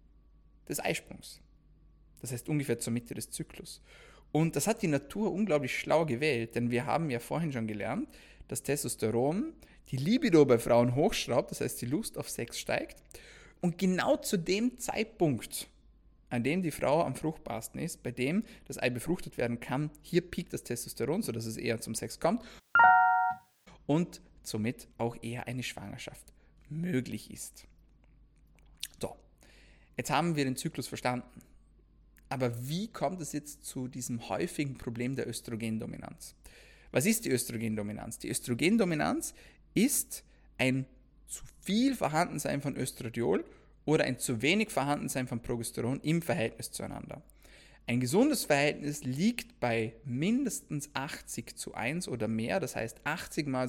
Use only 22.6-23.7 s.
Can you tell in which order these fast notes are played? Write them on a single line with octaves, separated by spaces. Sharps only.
F6 A#5 F#5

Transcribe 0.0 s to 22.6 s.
des Eisprungs. Das heißt ungefähr zur Mitte des Zyklus. Und das hat die Natur unglaublich schlau gewählt, denn wir haben ja vorhin schon gelernt, dass Testosteron die Libido bei Frauen hochschraubt, das heißt die Lust auf Sex steigt. Und genau zu dem Zeitpunkt, an dem die Frau am fruchtbarsten ist, bei dem das Ei befruchtet werden kann, hier piekt das Testosteron, sodass es eher zum Sex kommt